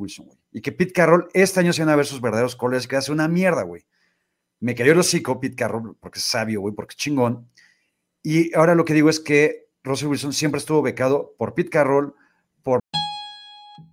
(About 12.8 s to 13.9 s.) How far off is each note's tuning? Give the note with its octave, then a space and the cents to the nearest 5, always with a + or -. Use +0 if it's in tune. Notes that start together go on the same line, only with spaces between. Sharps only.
G#5 +0